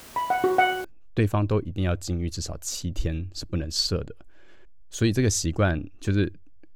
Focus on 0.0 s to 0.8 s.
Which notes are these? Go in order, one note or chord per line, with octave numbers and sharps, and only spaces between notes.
B5
F#5
F#4
F#5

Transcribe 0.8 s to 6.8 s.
对方都一定要禁欲至少七天是不能射的，所以这个习惯就是